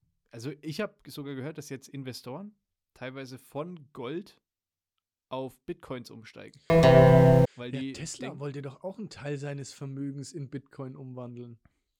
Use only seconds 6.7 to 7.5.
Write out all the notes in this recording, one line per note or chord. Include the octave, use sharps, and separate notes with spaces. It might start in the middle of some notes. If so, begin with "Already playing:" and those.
Already playing: E3
C3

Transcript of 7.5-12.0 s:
Weil Ja, die Tesla denken- wollte doch auch einen Teil seines Vermögens in Bitcoin umwandeln.